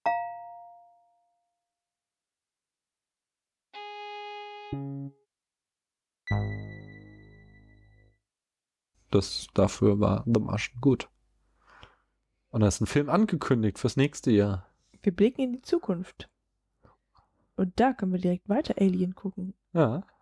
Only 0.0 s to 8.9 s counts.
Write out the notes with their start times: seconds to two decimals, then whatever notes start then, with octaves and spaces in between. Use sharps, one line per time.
0.06 F5 A#5
3.73 G#4
4.73 C#3
6.27 G#1 B6